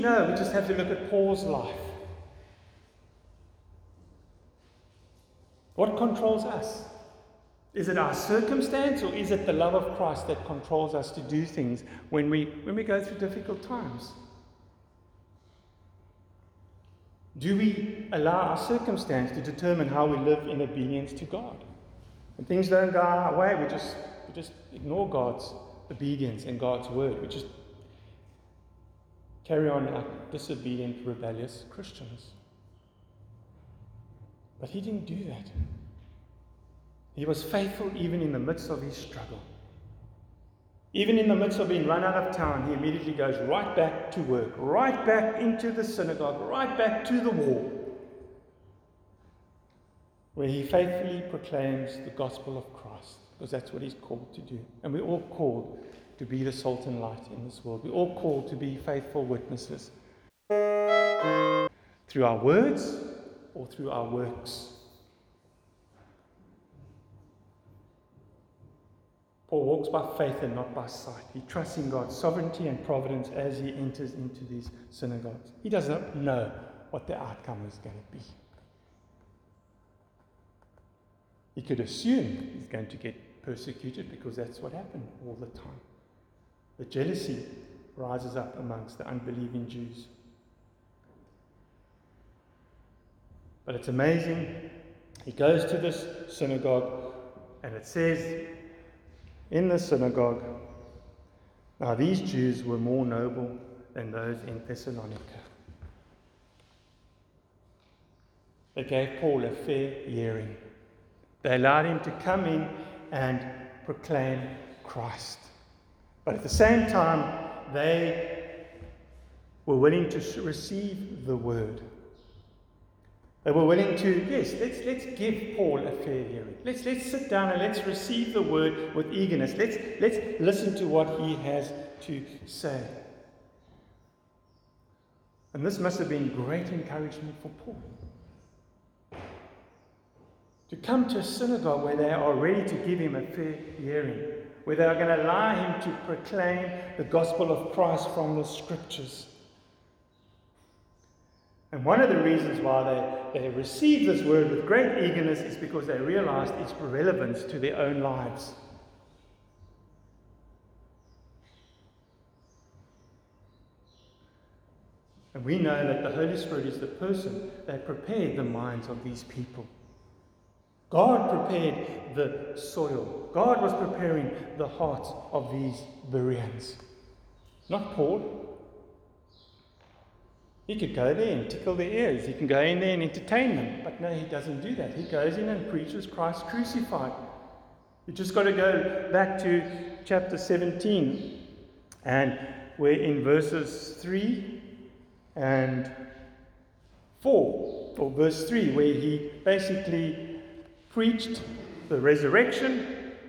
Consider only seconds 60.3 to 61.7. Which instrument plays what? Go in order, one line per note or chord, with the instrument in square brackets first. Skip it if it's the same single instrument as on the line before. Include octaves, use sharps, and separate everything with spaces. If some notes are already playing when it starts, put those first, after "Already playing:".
[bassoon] G#3
[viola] E5
D#3 C5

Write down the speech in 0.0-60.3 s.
No, we just have to look at Paul's life. What controls us? Is it our circumstance or is it the love of Christ that controls us to do things when we, when we go through difficult times? Do we allow our circumstance to determine how we live in obedience to God? When things don't go our way, we just ignore God's obedience and God's word. We just carry on like disobedient, rebellious Christians. But he didn't do that. He was faithful even in the midst of his struggle. Even in the midst of being run out of town, he immediately goes right back to work, right back into the synagogue, right back to the wall, where he faithfully proclaims the gospel of Christ because that's what He's called to do. And we're all called to be the salt and light in this world. We're all called to be faithful witnesses